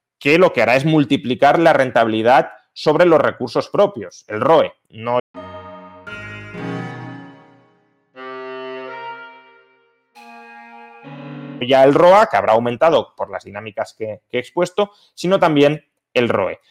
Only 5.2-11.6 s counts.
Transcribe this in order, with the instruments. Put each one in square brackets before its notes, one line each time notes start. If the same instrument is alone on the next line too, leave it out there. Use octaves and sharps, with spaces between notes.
[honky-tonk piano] F#2 D#5
[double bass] G#1 [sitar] G#3 [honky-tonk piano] F6
[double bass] B2 C#4 [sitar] D#3 B3 [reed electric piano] F3 [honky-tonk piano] G#3
[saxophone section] C3
A#4
[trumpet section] A#3 [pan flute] G#5
[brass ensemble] D3 [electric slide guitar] B3 C#4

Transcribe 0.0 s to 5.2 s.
que lo que hará es multiplicar la rentabilidad sobre los recursos propios, el ROE, no